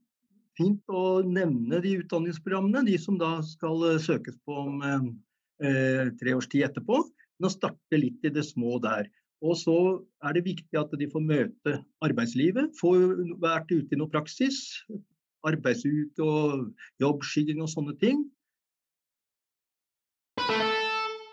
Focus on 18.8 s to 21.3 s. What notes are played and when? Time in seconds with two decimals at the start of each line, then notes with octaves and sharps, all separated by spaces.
20.38 B4
20.49 A3
20.60 A4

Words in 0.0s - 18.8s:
fint å nevne de utdanningsprogrammene, de som da skal søkes på om tre års tid etterpå. Men å starte litt i det små der. Og så er det viktig at de får møte arbeidslivet, får vært ute i noe praksis. Arbeidsute og jobbskygging og sånne ting.